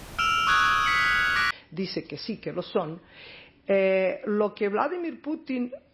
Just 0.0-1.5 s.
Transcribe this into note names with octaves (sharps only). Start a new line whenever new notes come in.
E6 F6 D7 E7 F7
C#6 D#6 F#6 G#6 D7
B6 C#7 F#7
D6 F#6 A#6 B6 D7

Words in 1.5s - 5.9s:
dice que sí, que lo son, eh, lo que Vladimir Putin